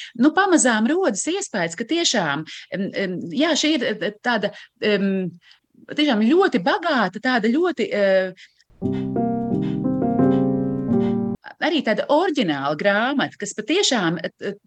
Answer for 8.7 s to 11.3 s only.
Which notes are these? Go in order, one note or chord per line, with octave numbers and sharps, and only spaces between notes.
C3 G3
A#3
C3 D#3 G3
C4
A#3
C#3 G3 C4
A#2 G3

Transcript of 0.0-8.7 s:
nu, pamazām rodas iespējas, ka tiešām, um, um, jā, šī ir uh, tāda. Um, Tiešām ļoti bagāta, tāda ļoti uh,